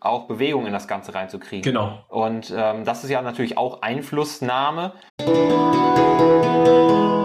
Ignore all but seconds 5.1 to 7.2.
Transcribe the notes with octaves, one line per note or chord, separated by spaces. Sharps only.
D4
E3
D4
B3 E4
B3 F#4
E3 G#4
E3
B3
B3
G#3